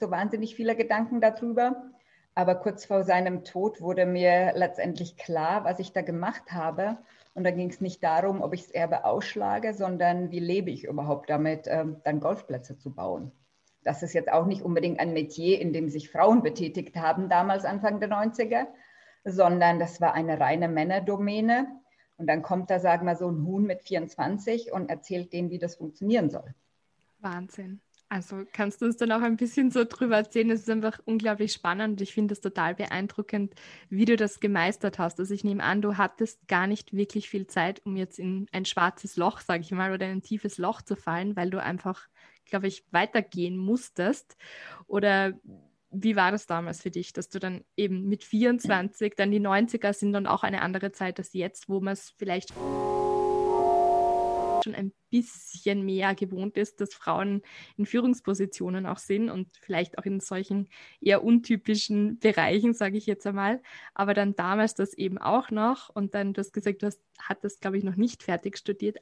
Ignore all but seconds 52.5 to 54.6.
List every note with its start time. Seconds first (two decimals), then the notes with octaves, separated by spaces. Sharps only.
52.56 B2 G#3 C#4
53.46 F#3 A#3 D4
54.36 G#3 C4 F4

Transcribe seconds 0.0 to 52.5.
so wahnsinnig viele Gedanken darüber. Aber kurz vor seinem Tod wurde mir letztendlich klar, was ich da gemacht habe. Und da ging es nicht darum, ob ich das Erbe ausschlage, sondern wie lebe ich überhaupt damit, ähm, dann Golfplätze zu bauen. Das ist jetzt auch nicht unbedingt ein Metier, in dem sich Frauen betätigt haben, damals Anfang der 90er, sondern das war eine reine Männerdomäne. Und dann kommt da, sagen wir so, ein Huhn mit 24 und erzählt denen, wie das funktionieren soll. Wahnsinn. Also kannst du uns dann auch ein bisschen so drüber erzählen? Es ist einfach unglaublich spannend. Ich finde es total beeindruckend, wie du das gemeistert hast. Also ich nehme an, du hattest gar nicht wirklich viel Zeit, um jetzt in ein schwarzes Loch, sage ich mal, oder in ein tiefes Loch zu fallen, weil du einfach, glaube ich, weitergehen musstest. Oder wie war das damals für dich, dass du dann eben mit 24, dann die 90er sind dann auch eine andere Zeit als jetzt, wo man es vielleicht